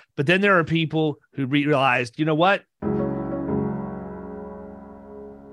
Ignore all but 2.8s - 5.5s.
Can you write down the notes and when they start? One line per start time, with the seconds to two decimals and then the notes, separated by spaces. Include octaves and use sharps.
2.82 C#2 C#3 F#3 E4
2.99 C#4
3.15 E4
3.31 C#4
3.48 C#2 C#3 F#3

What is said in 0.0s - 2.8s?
But then there are people who realized, you know what?